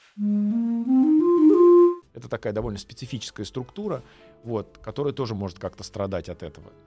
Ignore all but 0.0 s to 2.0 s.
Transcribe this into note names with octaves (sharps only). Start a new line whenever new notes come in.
G#3
A#3
C4
D#4
F4
D#4
G#4
F4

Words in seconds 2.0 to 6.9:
Это такая довольно специфическая структура, вот, которая тоже может как-то страдать от этого.